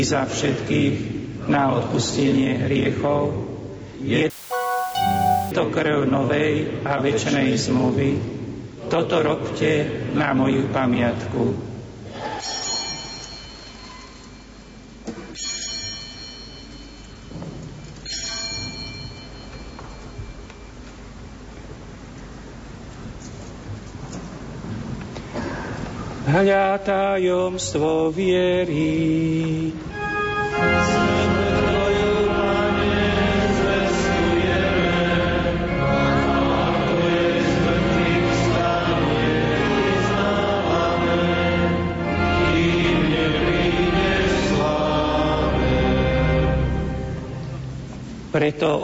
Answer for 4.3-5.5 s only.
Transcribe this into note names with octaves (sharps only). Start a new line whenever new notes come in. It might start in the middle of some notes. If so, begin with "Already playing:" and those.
B4 F#5 C#6 F#6
A1 F#2 G3 F#5 G5